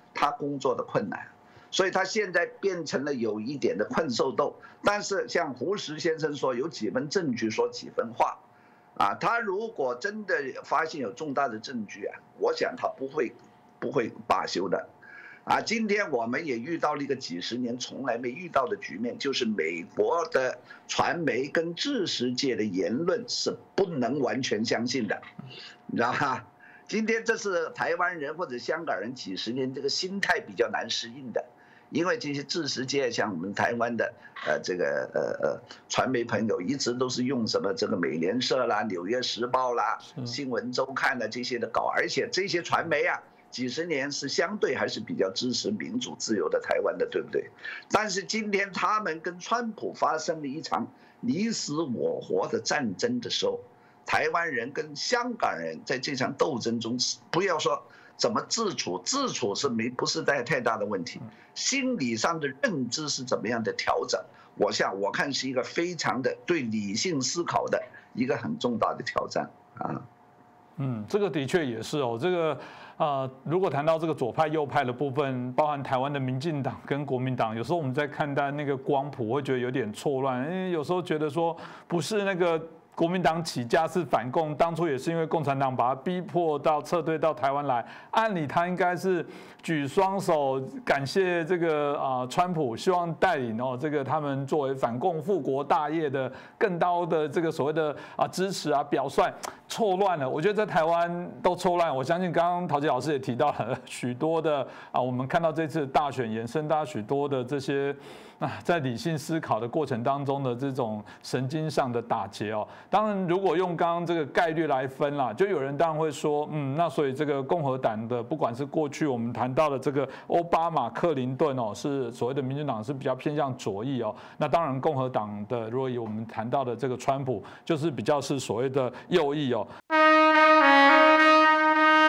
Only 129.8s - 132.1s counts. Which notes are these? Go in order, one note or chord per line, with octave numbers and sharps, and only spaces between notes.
D#4
D#4
C#4
D#4
D#4
D#4
D#4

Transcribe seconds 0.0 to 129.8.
他工作的困难，所以他现在变成了有一点的困兽斗。但是像胡适先生说，有几分证据说几分话，啊，他如果真的发现有重大的证据啊，我想他不会不会罢休的。啊，今天我们也遇到了一个几十年从来没遇到的局面，就是美国的传媒跟知识界的言论是不能完全相信的，你知道吗？今天这是台湾人或者香港人几十年这个心态比较难适应的，因为这些知识界像我们台湾的呃这个呃呃传媒朋友一直都是用什么这个美联社啦、纽约时报啦、新闻周刊的这些的搞，而且这些传媒啊。几十年是相对还是比较支持民主自由的台湾的，对不对？但是今天他们跟川普发生了一场你死我活的战争的时候，台湾人跟香港人在这场斗争中，不要说怎么自处，自处是没不是太太大的问题，心理上的认知是怎么样的调整？我想我看是一个非常的对理性思考的一个很重大的挑战啊。嗯，这个的确也是哦。这个啊，如果谈到这个左派右派的部分，包含台湾的民进党跟国民党，有时候我们在看待那个光谱，会觉得有点错乱，因为有时候觉得说不是那个。国民党起家是反共，当初也是因为共产党把他逼迫到撤退到台湾来。按理他应该是举双手感谢这个啊川普，希望带领哦这个他们作为反共复国大业的更高的这个所谓的啊支持啊表率，错乱了。我觉得在台湾都错乱。我相信刚刚陶杰老师也提到了许多的啊，我们看到这次大选延伸大许多的这些。啊，在理性思考的过程当中的这种神经上的打结哦，当然如果用刚刚这个概率来分啦，就有人当然会说，嗯，那所以这个共和党的不管是过去我们谈到的这个奥巴马、克林顿哦，是所谓的民主党是比较偏向左翼哦，那当然共和党的如果以我们谈到的这个川普，就是比较是所谓的右翼哦。